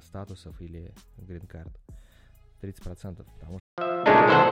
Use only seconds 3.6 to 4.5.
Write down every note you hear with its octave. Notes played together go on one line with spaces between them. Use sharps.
F3 E5
A#2 C#3 G#3 A3 D4 D#4
C2 E3 A4 C5 E5 F#5